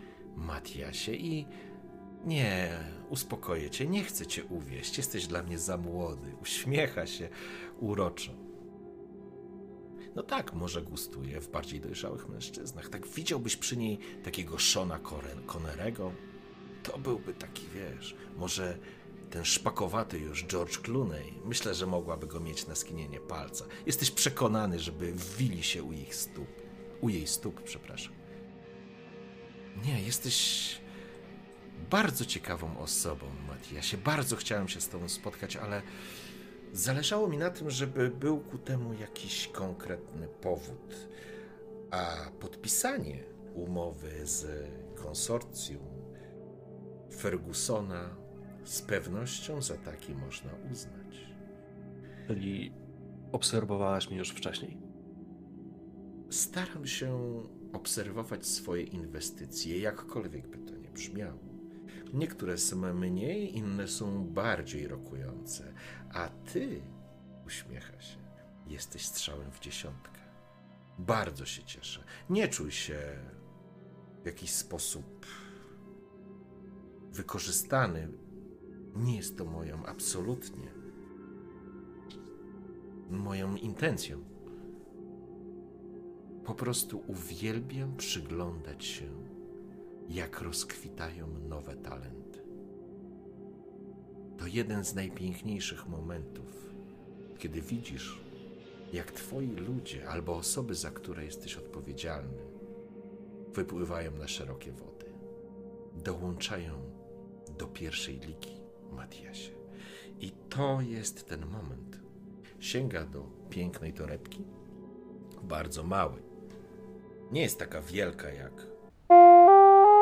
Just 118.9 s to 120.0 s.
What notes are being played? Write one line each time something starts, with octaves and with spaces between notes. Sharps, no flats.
F4
G4
G#4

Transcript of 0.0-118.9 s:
Matiasie, i nie, uspokoję cię, nie chcę cię uwieść, jesteś dla mnie za młody. Uśmiecha się uroczo. No tak, może gustuje w bardziej dojrzałych mężczyznach. Tak widziałbyś przy niej takiego Shona Connerego? To byłby taki, wiesz, może ten szpakowaty już George Clooney, myślę, że mogłaby go mieć na skinienie palca. Jesteś przekonany, żeby wili się u ich stóp. u jej stóp, przepraszam. Nie, jesteś bardzo ciekawą osobą, Matiasie. Bardzo chciałem się z tobą spotkać, ale zależało mi na tym, żeby był ku temu jakiś konkretny powód. A podpisanie umowy z konsorcjum Fergusona z pewnością za taki można uznać. Czyli obserwowałaś mnie już wcześniej? Staram się obserwować swoje inwestycje, jakkolwiek by to nie brzmiało. Niektóre są mniej, inne są bardziej rokujące, a ty, uśmiecha się, jesteś strzałem w dziesiątkę. Bardzo się cieszę. Nie czuj się w jakiś sposób wykorzystany. Nie jest to moją absolutnie moją intencją. Po prostu uwielbiam przyglądać się, jak rozkwitają nowe talenty. To jeden z najpiękniejszych momentów, kiedy widzisz, jak twoi ludzie albo osoby, za które jesteś odpowiedzialny, wypływają na szerokie wody, dołączają do pierwszej ligi, Matiasie. I to jest ten moment. Sięga do pięknej torebki, bardzo mały. Nie jest taka wielka jak